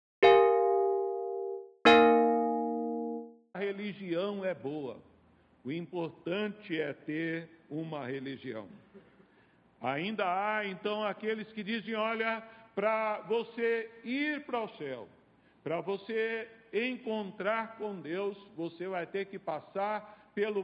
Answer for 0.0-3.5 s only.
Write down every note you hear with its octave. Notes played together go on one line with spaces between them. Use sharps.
G4 A#4 F5 G#5
A#3 D#4 A#4 F5 G#5